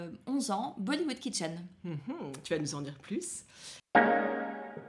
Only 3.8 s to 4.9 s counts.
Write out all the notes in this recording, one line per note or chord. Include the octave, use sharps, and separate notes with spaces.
G3 G#3 A#3 C#4 D#4